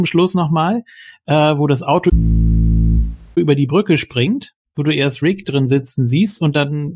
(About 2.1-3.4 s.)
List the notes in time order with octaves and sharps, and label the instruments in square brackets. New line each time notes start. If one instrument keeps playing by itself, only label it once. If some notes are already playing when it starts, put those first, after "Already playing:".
[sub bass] A1